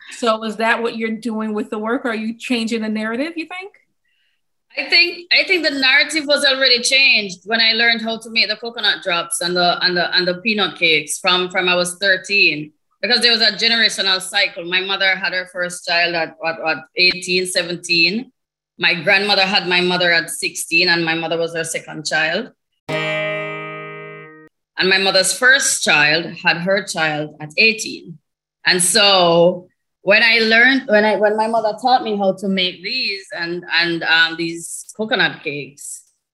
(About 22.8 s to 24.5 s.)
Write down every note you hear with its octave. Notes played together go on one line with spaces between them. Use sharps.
D#3 G#3 D5 D#5